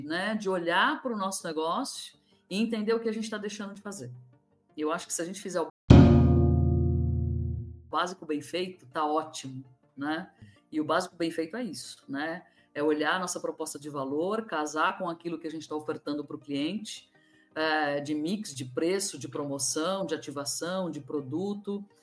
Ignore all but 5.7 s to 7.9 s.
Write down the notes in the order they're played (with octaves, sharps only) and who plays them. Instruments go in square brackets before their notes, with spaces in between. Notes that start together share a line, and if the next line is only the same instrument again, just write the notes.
[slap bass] E2 A#2 C#3 F3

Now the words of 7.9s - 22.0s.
básico bem feito, tá ótimo, né? E o básico bem feito é isso, né? É olhar a nossa proposta de valor, casar com aquilo que a gente está ofertando para o cliente é, de mix, de preço, de promoção, de ativação, de produto,